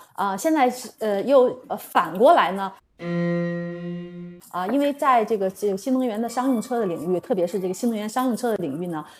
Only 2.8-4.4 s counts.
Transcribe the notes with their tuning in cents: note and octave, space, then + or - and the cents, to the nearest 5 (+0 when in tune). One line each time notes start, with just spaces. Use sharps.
F3 -25
F3 +10